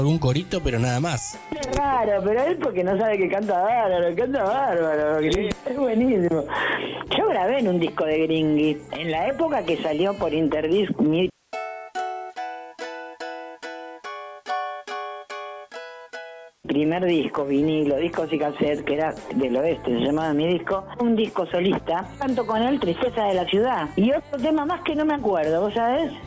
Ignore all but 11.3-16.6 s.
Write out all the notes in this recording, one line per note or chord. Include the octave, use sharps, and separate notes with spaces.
F#4 A4 E5
F#4 A4 E5
E4 B4 F#5 A5
E4 B4 F#5 A5
E4 B4 F#5 A5
E4 B4 F#5 A5
G#4 D5 F#5 C#6
G#4 D5 F#5 C#6
G#4 D5 F#5 C#6
G#4 D5 F#5 C#6
B4 E5 G#5
B4 E5 G#5